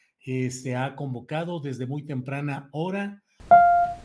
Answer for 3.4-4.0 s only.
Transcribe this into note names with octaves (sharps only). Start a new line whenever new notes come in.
F5